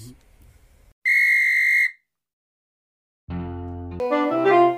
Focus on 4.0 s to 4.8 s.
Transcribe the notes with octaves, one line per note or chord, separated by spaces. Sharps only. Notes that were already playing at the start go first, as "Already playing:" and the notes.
Already playing: B3
D4
D4
C3 E4
G4
F4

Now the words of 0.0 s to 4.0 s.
Mm-hmm.